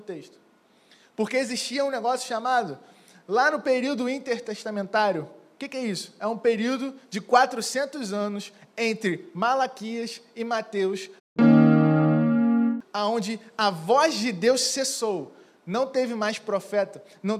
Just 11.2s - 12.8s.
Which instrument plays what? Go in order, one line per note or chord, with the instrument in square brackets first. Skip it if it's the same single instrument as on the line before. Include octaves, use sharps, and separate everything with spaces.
[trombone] D#3 [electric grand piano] A#3 C#4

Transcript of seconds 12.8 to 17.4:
aonde a voz de Deus cessou. Não teve mais profeta, não